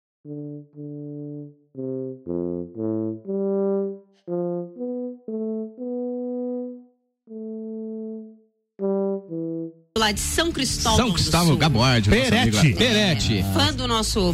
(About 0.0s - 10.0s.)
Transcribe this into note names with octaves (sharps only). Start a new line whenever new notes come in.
D3
D3
C3
F2
A2
G3
F3
B3
A3
B3
A3
G3
E3